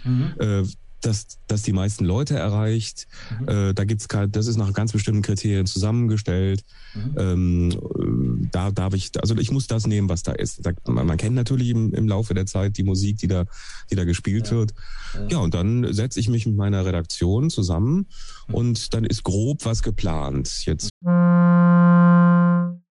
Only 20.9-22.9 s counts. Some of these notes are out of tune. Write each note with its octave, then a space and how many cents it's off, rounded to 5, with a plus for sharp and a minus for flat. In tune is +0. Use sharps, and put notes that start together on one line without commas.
F3 -5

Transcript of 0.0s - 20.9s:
Mhm. Äh, dass, dass die meisten Leute erreicht. Mhm. Äh, da gibt's das ist nach ganz bestimmten Kriterien zusammengestellt. Mhm. Ähm, da darf ich, also ich muss das nehmen, was da ist. Da, man, man, kennt natürlich im, im Laufe der Zeit die Musik, die da, die da gespielt ja. wird. Ja. ja, und dann setze ich mich mit meiner Redaktion zusammen mhm. und dann ist grob was geplant jetzt mhm.